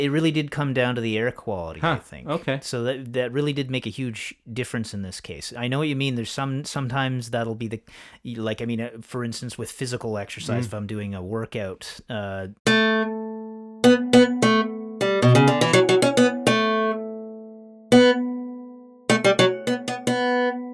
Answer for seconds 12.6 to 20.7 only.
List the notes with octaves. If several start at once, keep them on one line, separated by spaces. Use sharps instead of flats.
A3
B3
B3
A3
G3
B2
C#3
D3
E3
F#3
F#3
C#4
B3
A3
B3
A3
G3
F#3
B3
B3
B3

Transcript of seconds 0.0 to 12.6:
It really did come down to the air quality. I think. okay. So that that really did make a huge difference in this case. I know what you mean. There's some sometimes that'll be the like I mean, uh, for instance, with physical exercise, if I'm doing a workout uh,